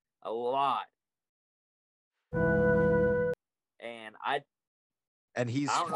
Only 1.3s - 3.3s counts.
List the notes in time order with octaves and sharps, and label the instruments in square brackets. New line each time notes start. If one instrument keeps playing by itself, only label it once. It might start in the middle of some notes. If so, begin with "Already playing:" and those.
[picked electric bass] F#1 C2 G#2 [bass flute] E3 [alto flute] B4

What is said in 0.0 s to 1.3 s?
A lot.